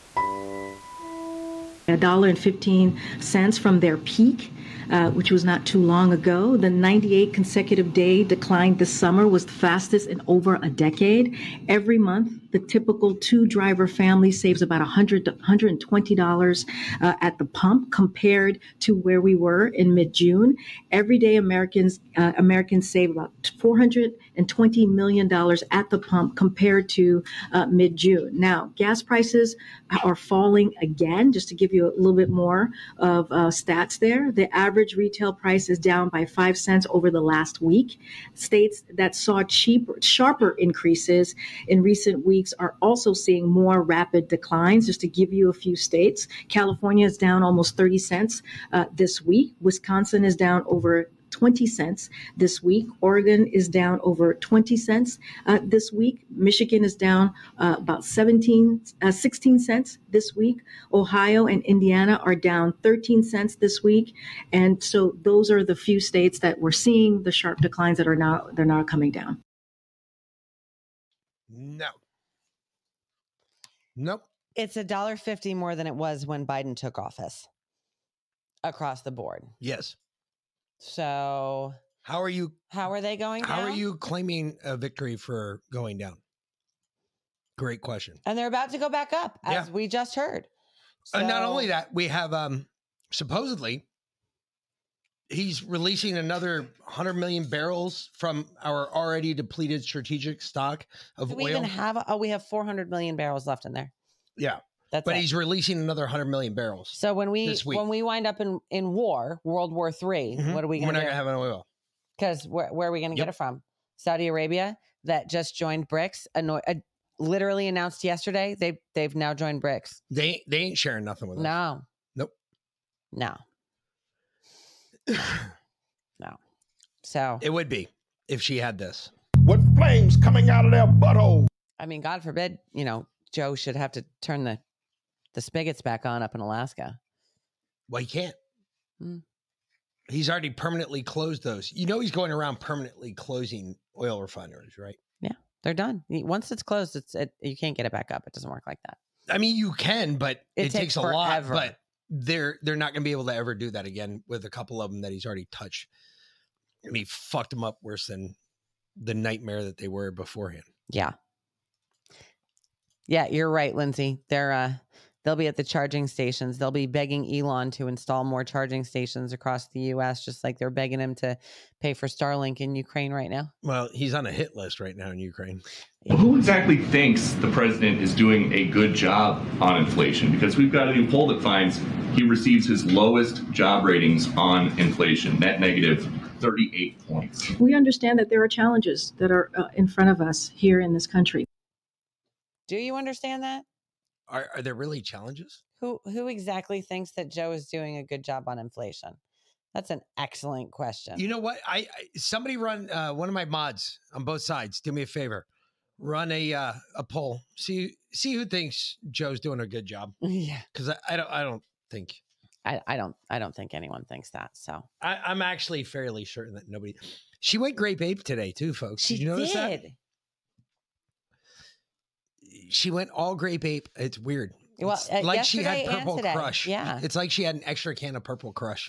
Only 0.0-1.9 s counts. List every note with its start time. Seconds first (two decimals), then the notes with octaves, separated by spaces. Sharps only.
0.17 G2 B5
1.01 E4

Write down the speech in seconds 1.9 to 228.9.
a dollar and fifteen cents from their peak, uh, which was not too long ago. The 98 consecutive day decline this summer was the fastest in over a decade. Every month, the typical two-driver family saves about 100 to 120 dollars uh, at the pump compared to where we were in mid-June. Everyday Americans uh, Americans save about 420 million dollars at the pump compared to uh, mid-June. Now, gas prices are falling again. Just to give you a little bit more of uh, stats there, the average retail price is down by five cents over the last week. States that saw cheaper, sharper increases in recent weeks are also seeing more rapid declines. Just to give you a few states, California is down almost 30 cents uh, this week. Wisconsin is down over 20 cents this week. Oregon is down over 20 cents uh, this week. Michigan is down uh, about 17, uh, 16 cents this week. Ohio and Indiana are down 13 cents this week. And so those are the few states that we're seeing the sharp declines that are now they're now coming down. No. Nope. It's a dollar fifty more than it was when Biden took office across the board. Yes. So How are you? how are they going? How are you claiming a victory for going down? Great question. And they're about to go back up, as Yeah. we just heard. and not only that, we have um supposedly he's releasing another 100 million barrels from our already depleted strategic stock of Do we oil. even have? Oh, we have four hundred million barrels left in there. yeah. That's but it. he's releasing another 100 million barrels. So when we when we wind up in in war, World War 3 Mhm. what are we We're not to have an oil. Because where, where are we going to Yep. get it from? Saudi Arabia that just joined BRICS, anno- uh, literally announced yesterday they they've now joined BRICS. They they ain't sharing nothing with us. No, Nope. no, no. So It would be if she had this. What flames coming out of their butthole? I mean, God forbid, you know, Joe should have to turn the the spigots back on up in Alaska. Well, he can't. Mm. He's already permanently closed those. You know he's going around permanently closing oil refineries, right? Yeah, they're done. Once it's closed, it's it, you can't get it back up. It doesn't work like that. I mean, you can, but It it, takes, takes a lot. forever. But they're they're not going to be able to ever do that again with a couple of them that he's already touched. And he fucked them up worse than the nightmare that they were beforehand. Yeah. Yeah, you're right, Lindsay. They're uh they'll be at the charging stations. They'll be begging Elon to install more charging stations across the US just like they're begging him to pay for Starlink in Ukraine right now. Well, he's on a hit list right now in Ukraine. Who exactly thinks the president is doing a good job on inflation? Because we've got a new poll that finds he receives his lowest job ratings on inflation, net negative 38 points. We understand that there are challenges that are uh, in front of us here in this country. Do you understand that? Are are there really challenges? Who who exactly thinks that Joe is doing a good job on inflation? That's an excellent question. You know what? I, I somebody run uh, one of my mods on both sides. Do me a favor, run a uh, a poll. See see who thinks Joe's doing a good job. Yeah, because I, I don't I don't think I, I don't I don't think anyone thinks that. So I, I'm actually fairly certain that nobody. She went grape ape today too, folks. she did you notice that? did. She went all grape ape. It's weird. Well, It's uh, like she had purple crush. Yeah. it's like she had an extra can of purple crush